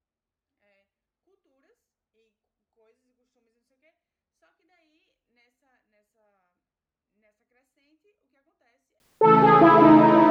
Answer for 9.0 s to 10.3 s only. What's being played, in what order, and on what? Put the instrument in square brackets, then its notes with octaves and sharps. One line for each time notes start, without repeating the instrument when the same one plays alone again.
[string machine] C#3 E3 A3 [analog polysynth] A4
[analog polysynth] G#4
E4
E4
D#4
D#4
E4